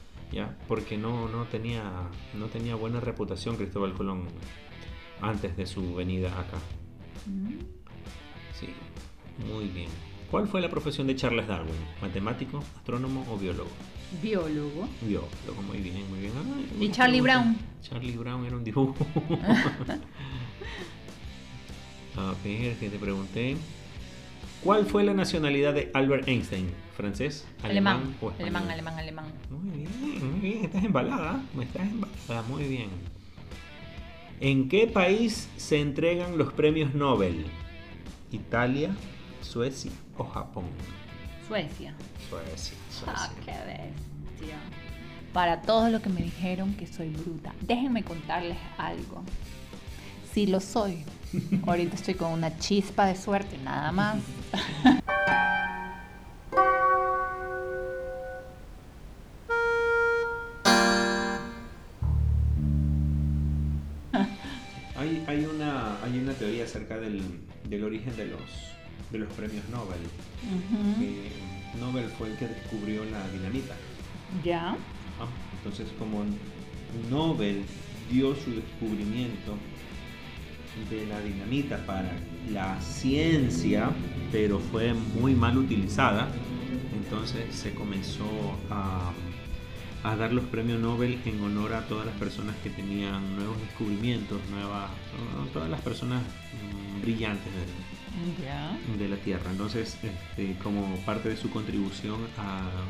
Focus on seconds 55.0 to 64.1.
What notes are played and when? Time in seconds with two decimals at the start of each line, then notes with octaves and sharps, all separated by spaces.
55.08 D5 G5 C#6 A6
55.27 F#3 G#5 A#5 A6 D7
56.52 F#4 C5
59.49 A#4
60.65 G3 A#3 F4
62.02 D1
62.57 D2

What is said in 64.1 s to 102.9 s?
Hay, hay, una, hay una teoría acerca del, del origen de los, de los premios Nobel. Que Nobel fue el que descubrió la dinamita. Ya. Ah, Entonces, como Nobel dio su descubrimiento de la dinamita para la ciencia, pero fue muy mal utilizada, entonces se comenzó a, a dar los premios Nobel en honor a todas las personas que tenían nuevos descubrimientos, nuevas, todas las personas mm, brillantes del, De la Tierra. Entonces, este, como parte de su contribución a